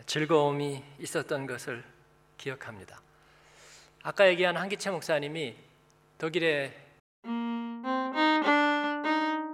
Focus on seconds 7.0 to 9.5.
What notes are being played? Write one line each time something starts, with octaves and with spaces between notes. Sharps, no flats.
A#3
C4
D#4
D4
D#4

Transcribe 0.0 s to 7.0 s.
즐거움이 있었던 것을 기억합니다. 아까 얘기한 한기채 목사님이 독일의